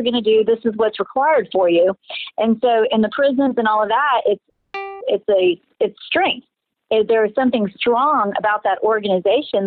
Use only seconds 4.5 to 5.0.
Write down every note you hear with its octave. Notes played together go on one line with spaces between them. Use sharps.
G4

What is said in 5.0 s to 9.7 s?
it's a it's strength there is something strong about that organization